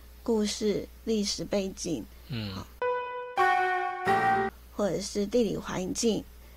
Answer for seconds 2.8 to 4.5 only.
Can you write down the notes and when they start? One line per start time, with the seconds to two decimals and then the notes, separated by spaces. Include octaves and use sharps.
2.82 B4
3.38 F#4 G5 C#6 F#6
4.06 A#1 A3 G4 A#6